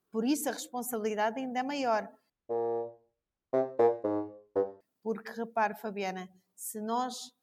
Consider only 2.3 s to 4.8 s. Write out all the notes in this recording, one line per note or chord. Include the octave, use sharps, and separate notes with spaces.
A#2
C3
A#2
G#2
G2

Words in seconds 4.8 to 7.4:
porque repare, Fabiana, se nós